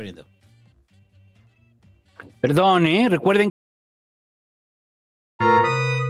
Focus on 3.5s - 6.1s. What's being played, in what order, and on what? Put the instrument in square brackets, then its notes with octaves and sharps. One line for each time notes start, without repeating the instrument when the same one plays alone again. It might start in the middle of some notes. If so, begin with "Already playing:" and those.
[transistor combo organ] A2 F4 [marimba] A#4 B4 C#6 [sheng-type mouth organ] A#5
[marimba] C3 [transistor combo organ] B4 [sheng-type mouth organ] D#6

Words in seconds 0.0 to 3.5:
abriendo. Perdón, ¿eh? Recuerden